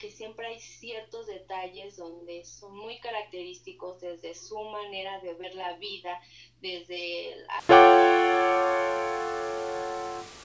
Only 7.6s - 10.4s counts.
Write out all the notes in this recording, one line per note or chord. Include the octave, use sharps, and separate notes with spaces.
F4 A4 C#5 F#5 G5 D6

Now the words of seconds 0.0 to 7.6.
Que siempre hay ciertos detalles donde son muy característicos desde su manera de ver la vida, desde